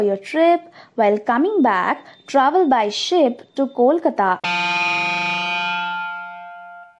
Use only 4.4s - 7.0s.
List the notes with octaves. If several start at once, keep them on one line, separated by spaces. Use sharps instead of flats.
F5 A5